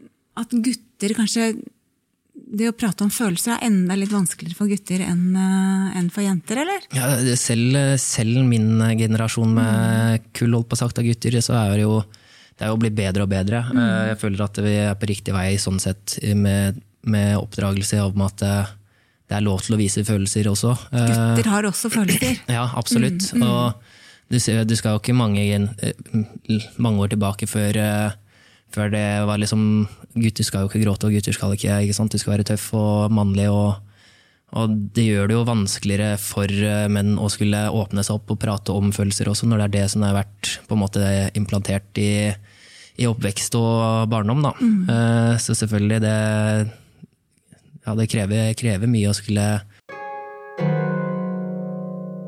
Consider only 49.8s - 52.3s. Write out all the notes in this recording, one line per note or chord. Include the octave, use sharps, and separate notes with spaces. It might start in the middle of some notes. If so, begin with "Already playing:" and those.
G#4 C#5
D#3 F#3 F4 F#4 B4 C5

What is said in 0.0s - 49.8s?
at gutter kanskje Det å prate om følelser er enda litt vanskeligere for gutter enn eh, for jenter, eller? Ja, selv, selv min generasjon med kull holdt på sagt av gutter, så er det jo det er jo blitt bedre og bedre. Mm. Jeg føler at vi er på riktig vei sånn sett med, med oppdragelse om at eh, det er lov til å vise følelser også. Eh, Gutter har også følelser. Ja, absolutt. Og du, du skal jo ikke mange, eh, mange år tilbake før, eh, før det var liksom Gutter skal jo ikke gråte, og gutter skal ikke, ikke sant? Du skal være tøff og mannlig. og og det gjør det jo vanskeligere for eh, menn å skulle åpne seg opp og prate om følelser også, når det er det som har vært på en måte implantert i, i oppvekst og barndom. Da. Mm. Så selvfølgelig, det, ja, det krever, krever mye å skulle